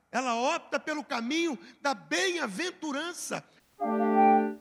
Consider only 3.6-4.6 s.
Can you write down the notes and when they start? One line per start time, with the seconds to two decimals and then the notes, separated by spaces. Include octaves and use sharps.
3.80 A3 D4 G4 F5
3.99 F5
4.15 G5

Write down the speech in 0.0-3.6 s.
ela opta pelo caminho da bem-aventurança,